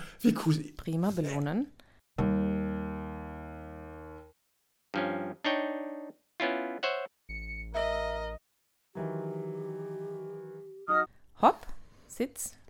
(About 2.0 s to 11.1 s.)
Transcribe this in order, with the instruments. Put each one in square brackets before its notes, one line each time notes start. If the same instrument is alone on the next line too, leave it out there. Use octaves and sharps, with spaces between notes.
[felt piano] D#2 [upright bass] G3
[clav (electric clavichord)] G2 F3 C#4
D4 D#4 C#5 G5
B3 C#4 E4 F4
C5 C#5 E5 F#5
[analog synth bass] A1 [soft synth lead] C#7
[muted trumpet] A#4 [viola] D#5 [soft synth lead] E5
[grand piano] D#3 E3 F#3 [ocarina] G4
[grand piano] F#3 D#4 F#4 [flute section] D#5 F6 [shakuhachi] D#6